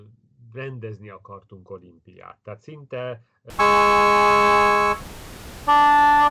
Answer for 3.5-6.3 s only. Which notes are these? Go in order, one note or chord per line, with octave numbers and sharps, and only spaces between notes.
G#3 G#5 C#6 E6
D4 D5